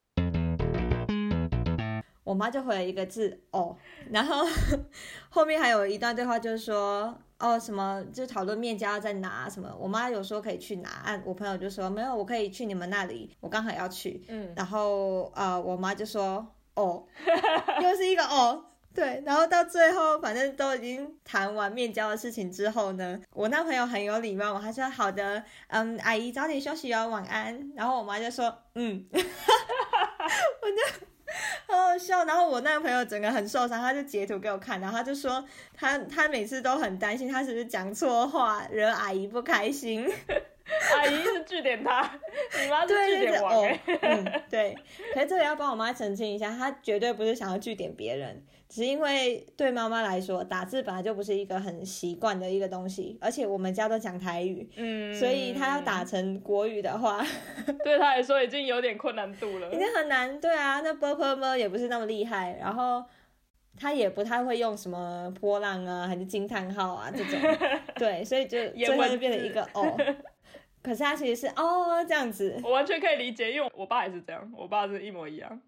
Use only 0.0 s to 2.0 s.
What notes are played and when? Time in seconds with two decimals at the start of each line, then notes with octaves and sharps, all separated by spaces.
0.17 F2
0.34 E2
0.59 D#1
0.78 A#1
0.91 A#1
1.09 G#3
1.31 E2
1.52 A#1
1.66 E2
1.78 A2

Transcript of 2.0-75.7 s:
我妈就回了一个字“哦”，然后后面还有一段对话，就是说：“哦，什么就讨论面交在哪什么。”我妈有说可以去哪，啊，我朋友就说：“没有，我可以去你们那里，我刚好要去。”嗯，然后呃，我妈就说哦，又是一个哦，对，然后到最后反正都已经谈完面交的事情之后呢，我那朋友很有礼貌我还说好的，嗯，阿姨早点休息哦，晚安。然后我妈就说嗯， 我就。好好笑，然后我那个朋友整个很受伤，他就截图给我看，然后他就说他他每次都很担心他是不是讲错话，惹阿姨不开心。阿姨是据点他，你妈是对，据点王对。可是这个要帮我妈澄清一下，她绝对不是想要据点别人，只是因为对妈妈来说，打字本来就不是一个很习惯的一个东西，而且我们家都讲台语，嗯，所以她要打成国语的话，对她来说已经有点困难度了已。经很难。对啊，那 b p m 也不是那么厉害，然后。她也不太会用什么波浪啊，还是惊叹号啊这种，对，所以就颜最后就变成一个哦，可是他其实是哦这样子，我完全可以理解，因为我爸也是这样，我爸是一模一样。